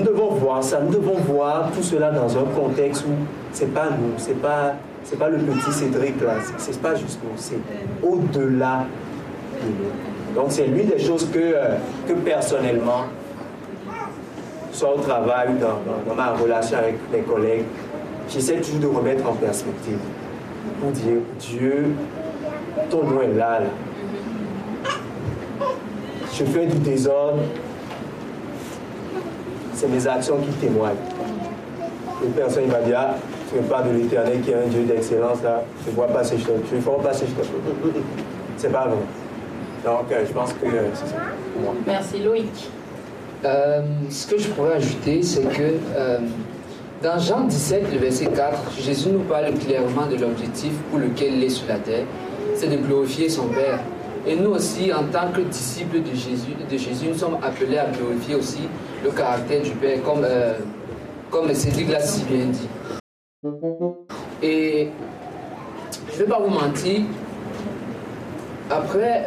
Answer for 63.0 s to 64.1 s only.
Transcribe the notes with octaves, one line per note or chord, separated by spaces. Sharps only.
D3
E3
F3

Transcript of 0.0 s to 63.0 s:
devons voir ça, nous devons voir tout cela dans un contexte où c'est pas nous, c'est pas c'est pas le petit Cédric là, c'est pas juste nous, c'est au-delà de nous. Donc c'est l'une des choses que, euh, que personnellement, soit au travail dans, dans, ma relation avec mes collègues, j'essaie toujours de remettre en perspective pour dire Dieu, ton nom est là, là. Je fais du désordre, c'est mes actions qui témoignent. Une personne va dire, ah, tu ne pas de l'éternel qui est un Dieu d'excellence, là, je ne vois pas ces choses, je ne vois pas ces choses. C'est pas vrai. Donc, euh, je pense que euh, c'est ça pour moi. Merci, Loïc. Euh, ce que je pourrais ajouter, c'est que dans Jean 17, le verset 4, Jésus nous parle clairement de l'objectif pour lequel il est sur la terre, c'est de glorifier son Père. Et nous aussi, en tant que disciples de Jésus, de Jésus, nous sommes appelés à glorifier aussi le caractère du Père, comme, euh, comme Cédric l'a si bien dit.